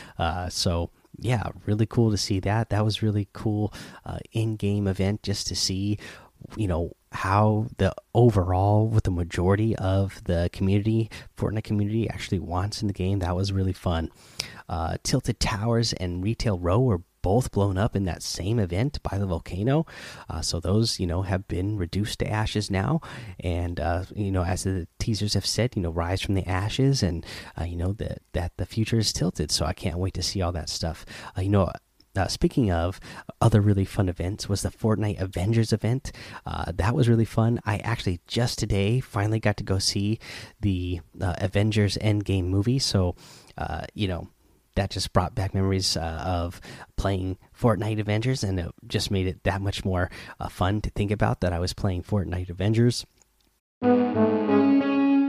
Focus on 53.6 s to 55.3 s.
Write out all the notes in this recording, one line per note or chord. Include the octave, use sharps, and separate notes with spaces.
G#2 B3
G#2 A3
G#3 C#4
C#4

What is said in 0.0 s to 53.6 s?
Uh, so yeah, really cool to see that. That was really cool uh, in-game event just to see, you know, how the overall what the majority of the community Fortnite community actually wants in the game. That was really fun. Uh, Tilted Towers and Retail Row were both blown up in that same event by the volcano. Uh, so those, you know, have been reduced to ashes now. And uh, you know, as the teasers have said, you know, rise from the ashes, and uh, you know that that the future is tilted. So I can't wait to see all that stuff. Uh, you know. Uh, speaking of other really fun events, was the Fortnite Avengers event. Uh, that was really fun. I actually just today finally got to go see the Avengers Endgame movie. So, you know, that just brought back memories uh, of playing Fortnite Avengers, and it just made it that much more uh, fun to think about that I was playing Fortnite Avengers.